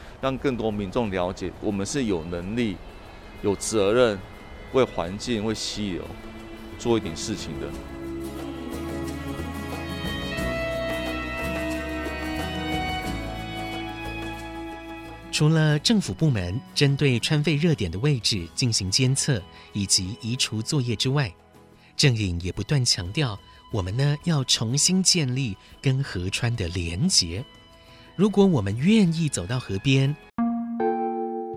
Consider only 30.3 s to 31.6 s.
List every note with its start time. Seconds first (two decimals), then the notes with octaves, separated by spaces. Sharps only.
30.38 A#3
30.80 F4 A4 G5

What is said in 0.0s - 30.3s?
让更多民众了解，我们是有能力。有责任为环境、为溪流做一点事情的。除了政府部门针对川废热点的位置进行监测以及移除作业之外，郑颖也不断强调，我们呢要重新建立跟河川的连结。如果我们愿意走到河边，